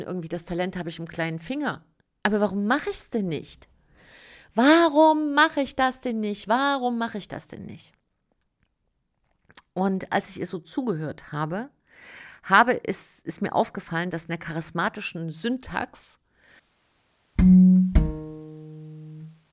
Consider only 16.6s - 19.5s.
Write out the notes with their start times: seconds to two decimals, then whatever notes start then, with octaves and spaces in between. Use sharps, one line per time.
17.39 F#3
17.95 D#3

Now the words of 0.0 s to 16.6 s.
irgendwie, das Talent habe ich im kleinen Finger. Aber warum mache ich es denn nicht? Warum mache ich das denn nicht? Warum mache ich das denn nicht? Und als ich ihr so zugehört habe, habe, ist, ist mir aufgefallen, dass in der charismatischen Syntax